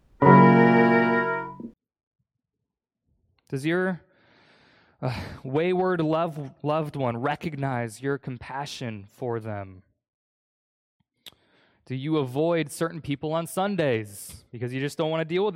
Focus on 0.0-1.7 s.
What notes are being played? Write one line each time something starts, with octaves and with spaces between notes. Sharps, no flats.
A#2 C#3 F#3 E4 F#4 A#4 A#5 B5